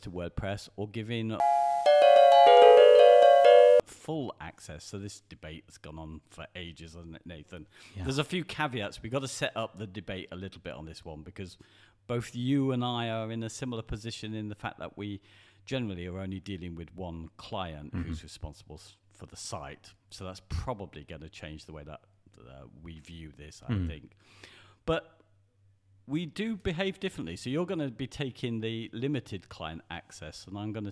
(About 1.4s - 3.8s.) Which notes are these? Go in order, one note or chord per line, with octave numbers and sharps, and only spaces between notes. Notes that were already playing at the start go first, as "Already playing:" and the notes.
Already playing: F5 G#5
D5 F#5
C#5 F5
C#5 F5
F5 G#5
G#4 B4
B4
A4 C#5
B4 D5
D5
C#5 F5
C#5 F5
B4 D5